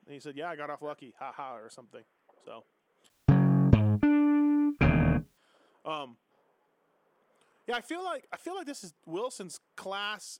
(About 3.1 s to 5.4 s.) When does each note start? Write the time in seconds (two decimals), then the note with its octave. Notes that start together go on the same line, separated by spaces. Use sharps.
3.28 C#3 F#3
3.72 G#2
4.03 D4
4.81 E1 D#2 C#3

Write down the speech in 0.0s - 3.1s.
And he said, "Yeah, I got off lucky, ha ha, or something." So,